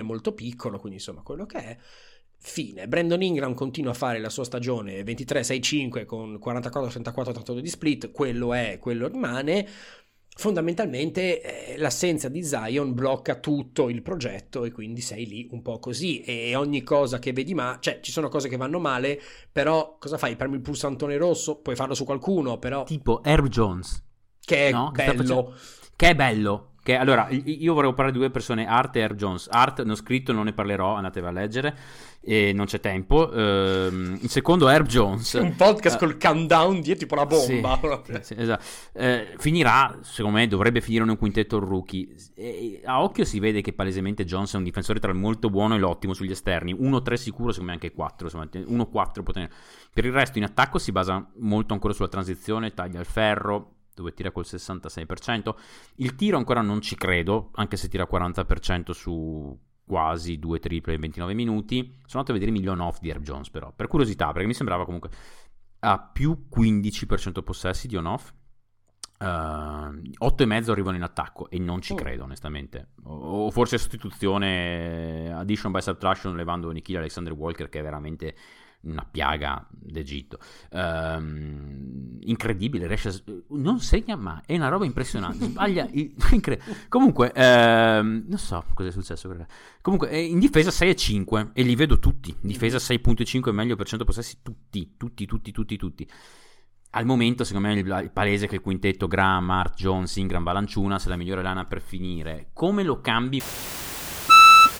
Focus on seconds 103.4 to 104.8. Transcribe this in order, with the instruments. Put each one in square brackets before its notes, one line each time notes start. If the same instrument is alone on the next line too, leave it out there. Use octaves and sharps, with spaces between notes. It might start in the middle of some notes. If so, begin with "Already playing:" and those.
[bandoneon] E6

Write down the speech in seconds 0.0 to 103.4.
è molto piccolo, quindi insomma quello che è. Fine. Brandon Ingram continua a fare la sua stagione 23-6-5 con 44-34 trattori di split, quello è, quello rimane fondamentalmente eh, l'assenza di Zion blocca tutto il progetto e quindi sei lì un po' così e ogni cosa che vedi ma cioè ci sono cose che vanno male però cosa fai premi il pulsantone rosso puoi farlo su qualcuno però Tipo Herb Jones. che è No, che bello facendo- Che è bello. Che, allora, io vorrei parlare di due persone, Art e Herb Jones. Art, non ho scritto, non ne parlerò, andatevi a leggere, e non c'è tempo. Ehm, il secondo, Herb Jones. un podcast Eh, col countdown dietro tipo la bomba Sì, sì, esatto. Eh, finirà, secondo me, dovrebbe finire in un quintetto rookie. E- a occhio si vede che palesemente Jones è un difensore tra il molto buono e l'ottimo sugli esterni. 1-3 sicuro, secondo me anche 4. 1-4 potrebbe... Per il resto in attacco si basa molto ancora sulla transizione, taglia il ferro, dove tira col 66%. Il tiro ancora non ci credo, anche se tira 40% su quasi due triple in 29 minuti. Sono andato a vedere i milion off di Herb Jones però, per curiosità, perché mi sembrava comunque ha più 15% possessi di on-off. Uh, 8,5 arrivano in attacco e non ci Oh. credo onestamente o, o forse sostituzione addition by subtraction levando Nikhil Alexander Walker che è veramente una piaga d'Egitto. Ehm, incredibile, riesce a, non segna mai, è una roba impressionante. Sbaglia, incre- comunque, ehm, non so cosa è successo. Comunque, in difesa 6 e 5 li vedo tutti. Difesa 6.5 meglio per 100 possessi, tutti, tutti, tutti, tutti, tutti. Al momento, secondo me, è palese che il quintetto Graham, Art, Jones, Ingram, Valanciuna sia la migliore lana per finire. Come lo cambi